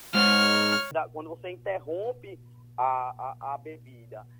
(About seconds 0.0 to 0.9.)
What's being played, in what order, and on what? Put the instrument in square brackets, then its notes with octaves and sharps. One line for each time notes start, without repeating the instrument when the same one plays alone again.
[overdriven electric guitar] G#2 [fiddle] C#5 F6